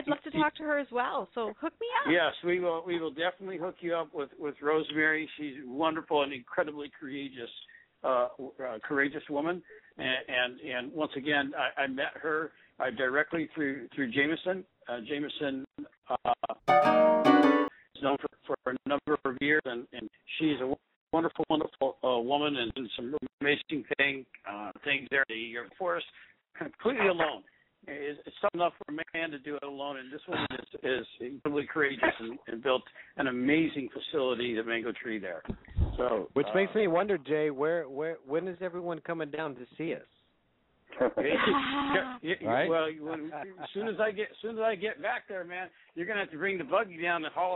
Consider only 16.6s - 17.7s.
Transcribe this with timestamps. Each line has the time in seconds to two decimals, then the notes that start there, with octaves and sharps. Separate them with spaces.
16.68 F3 D5 F#5
16.82 F#3 G#3 A#3 D#4
17.25 C#4 D4 F#4 A#4 B4
17.43 C#4 G#4 A4 B4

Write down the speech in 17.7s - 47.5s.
is known for, for a number of years, and, and she's a wonderful, wonderful uh, woman, and did some amazing thing uh, things there the Air Force, completely alone. It's, it's tough enough for a man to do it alone, and this woman is, is incredibly courageous and, and built an amazing facility, the Mango Tree there. So, Which uh, makes me wonder, Jay, where where when is everyone coming down to see us? Right? Well, when, as soon as I get, as soon as I get back there, man, you're gonna have to bring the buggy down and haul